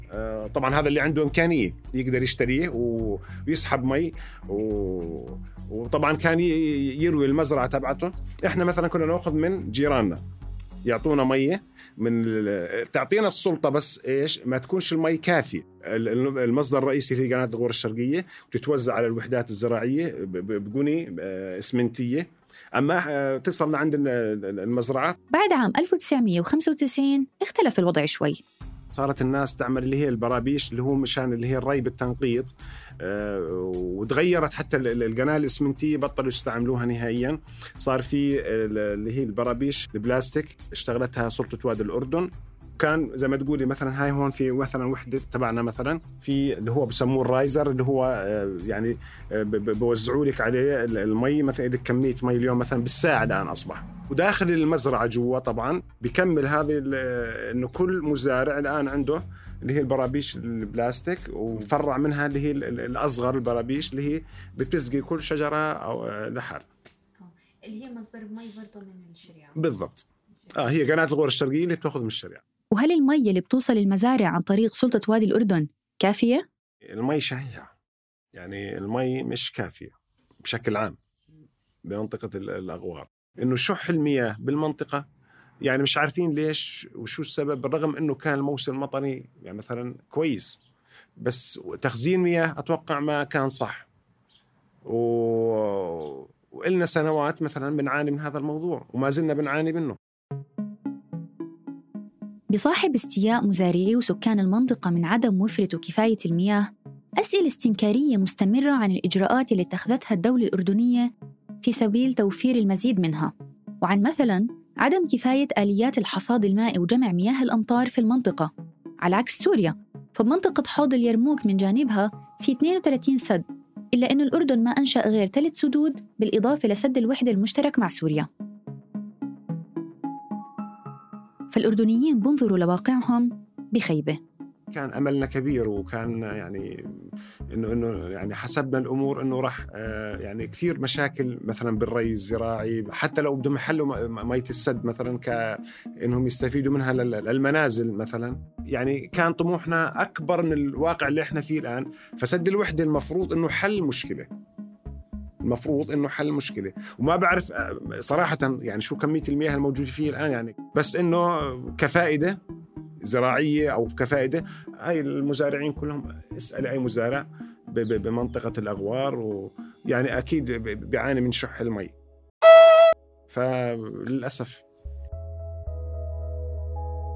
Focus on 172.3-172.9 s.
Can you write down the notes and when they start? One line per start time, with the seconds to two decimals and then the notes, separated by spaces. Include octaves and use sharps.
172.43 E5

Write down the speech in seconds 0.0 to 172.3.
آه، طبعا هذا اللي عنده إمكانية يقدر يشتريه ويسحب مي و... وطبعا كان يروي المزرعة تبعته. إحنا مثلا كنا نأخذ من جيراننا. يعطونا مية من تعطينا السلطة بس إيش؟ ما تكونش المي كافية. المصدر الرئيسي هي قناة الغور الشرقية وتتوزع على الوحدات الزراعية بقني آه، إسمنتية. أما آه، تصل لعند المزرعة. بعد عام 1995 اختلف الوضع شوي. صارت الناس تعمل اللي هي البرابيش اللي هو مشان اللي هي الري بالتنقيط آه، وتغيرت حتى القناة الاسمنتيه بطلوا يستعملوها نهائيا. صار في اللي هي البرابيش البلاستيك اشتغلتها سلطة وادي الأردن. كان زي ما تقولي مثلا هاي هون في مثلا وحدة تبعنا مثلا في اللي هو بسموه ال riser اللي هو آه، يعني آه، بوزعوا لك عليه المي مثلا كمية مي اليوم مثلا بالساعة الآن أصبح. وداخل المزرعة جوا طبعا بكمل هذه إنه كل مزارع الآن عنده اللي هي البرابيش البلاستيك وفرع منها اللي هي الأصغر البرابيش اللي هي بتسقي كل شجرة أو آه، لحال. اللي هي مصدر مي برضه من الشريعة. بالضبط. آه هي قناة الغور الشرقية اللي بتأخذ من الشريعة. وهل المي اللي بتوصل المزارع عن طريق سلطة وادي الأردن كافية؟ المي شهية. يعني المي مش كافية بشكل عام بمنطقة الأغوار. إنه شح المياه بالمنطقة؟ يعني مش عارفين ليش وشو السبب بالرغم إنه كان الموسم المطري يعني مثلا كويس. بس تخزين مياه أتوقع ما كان صح. و... وإلنا سنوات مثلا بنعاني من هذا الموضوع وما زلنا بنعاني منه. بصاحب استياء مزارعي وسكان المنطقة من عدم وفرة وكفاية المياه أسئلة استنكارية مستمرة عن الإجراءات اللي اتخذتها الدولة الأردنية في سبيل توفير المزيد منها. وعن مثلا عدم كفاية آليات الحصاد المائي وجمع مياه الأمطار في المنطقة. على عكس سوريا فبمنطقة حوض اليرموك من جانبها في 32 سد إلا أن الأردن ما أنشأ غير ثلاث سدود بالإضافة لسد الوحدة المشترك مع سوريا. فالأردنيين بنظروا لواقعهم بخيبة. كان أملنا كبير وكان يعني إنه إنه يعني حسبنا الأمور إنه راح آه، يعني كثير مشاكل مثلا بالري الزراعي حتى لو بدهم يحلوا مية السد مثلا كانهم يستفيدوا منها للمنازل مثلا. يعني كان طموحنا أكبر من الواقع اللي إحنا فيه الآن. فسد الوحدة المفروض إنه حل مشكلة. المفروض إنه حل المشكلة وما بعرف آه، صراحة يعني شو كمية المياه الموجودة فيه الآن يعني. بس إنه كفائدة زراعية أو كفائدة. هاي المزارعين كلهم اسأل أي مزارع بمنطقة الأغوار ويعني أكيد بيعاني من شح المي.